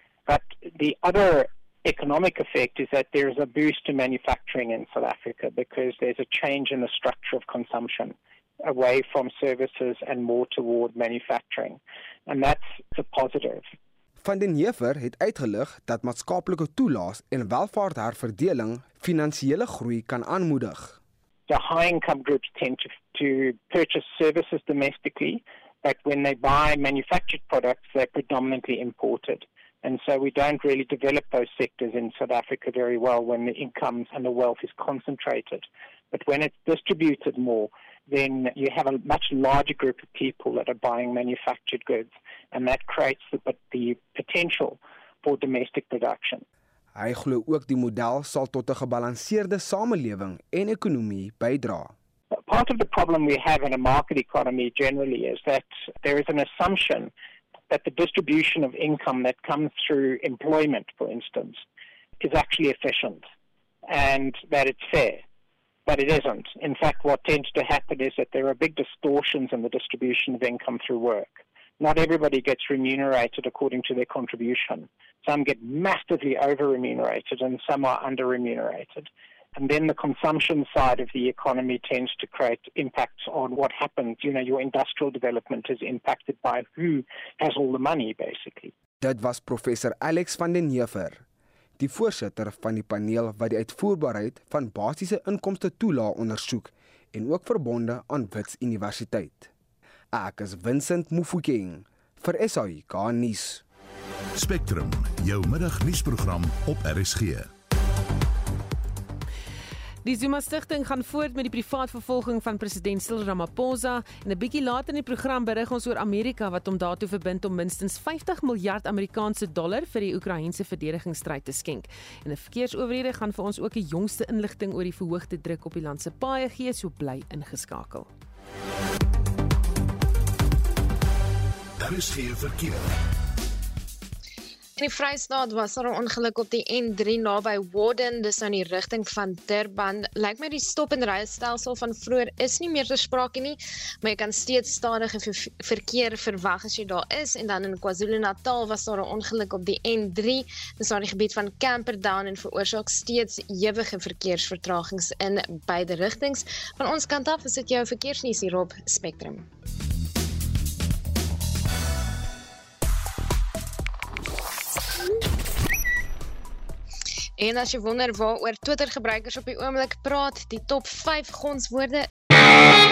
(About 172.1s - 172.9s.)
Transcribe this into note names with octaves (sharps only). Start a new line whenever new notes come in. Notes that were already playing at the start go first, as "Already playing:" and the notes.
D2
G#4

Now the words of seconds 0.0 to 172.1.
But the other economic effect is that there is a boost to manufacturing in South Africa because there's a change in the structure of consumption away from services and more toward manufacturing. And that's a positive. Van den Heever het uitgelig dat maatskaplike toelaas en welvaartherverdeling finansiële groei kan aanmoedig. The high income groups tend to, to purchase services domestically, but when they buy manufactured products, they're predominantly imported. And so we don't really develop those sectors in South Africa very well when the incomes and the wealth is concentrated. But when it's distributed more, then you have a much larger group of people that are buying manufactured goods, and that creates the, the potential for domestic production. Hy glo ook die model sal tot 'n gebalanseerde samelewing en ekonomie bydra. Part of the problem we have in a market economy generally is that there is an assumption that the distribution of income that comes through employment, for instance, is actually efficient and that it's fair. but it isn't. In fact, what tends to happen is that there are big distortions in the distribution of income through work. Not everybody gets remunerated according to their contribution. Some get massively over remunerated and some are under remunerated. And then the consumption side of the economy tends to create impacts on what happens. You know, your industrial development is impacted by who has all the money, basically. Dit was professor Alex van den Heever, die voorsitter van die paneel wat die uitvoerbaarheid van basiese inkomste toelaag ondersoek en ook verbonde aan Wits Universiteit. Ek is Vincent Mufokeng vir SAI Garnis. Spectrum, jou middagnuusprogram op RSG. Die Zuma Stichting gaan voort met die privaat vervolging van president Cyril Ramaphosa en 'n bietjie later in die program berig ons oor Amerika wat hom daartoe verbind om minstens 50 miljard Amerikaanse dollar vir die Oekraïense verdedigingsstryd te skenk. En 'n verkeersowerhede gaan vir ons ook die jongste inligting oor die verhoogde druk op die land se paaie gee, so bly ingeskakel. Daar is geen verkeer. In die Vrystaat was daar 'n ongeluk op die N3 naby Warden, dis nou in die rigting van Durban. Lyk my die stop en ry stelsel van vroeër is nie meer ter sprake nie, maar jy kan steeds stadige verkeer verwag as jy daar is en dan in KwaZulu-Natal was daar 'n ongeluk op die N3, dis aan die gebied van Camperdown en veroorsaak steeds ewige verkeersvertragings in beide rigtings. Van ons kant af is dit jou verkeersnuus hier op Spectrum. En as jy wonder waaroor Twitter gebruikers op die oomblik praat, die top 5 gonswoorde